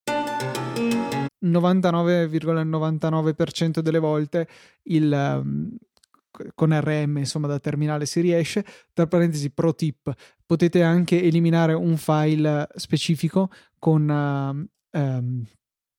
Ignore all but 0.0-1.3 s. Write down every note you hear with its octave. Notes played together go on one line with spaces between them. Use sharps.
D4
A5
C3
E2
A#3
F#2
C#3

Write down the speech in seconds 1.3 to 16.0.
99,99% delle volte il, um, con RM insomma da terminale si riesce. Tra parentesi pro tip potete anche eliminare un file specifico con uh, um,